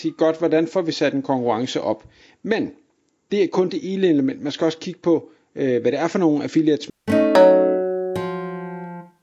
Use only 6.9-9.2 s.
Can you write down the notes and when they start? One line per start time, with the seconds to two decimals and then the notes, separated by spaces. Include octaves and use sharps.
7.08 A3 C#4 D#4
7.35 F#3
8.16 F3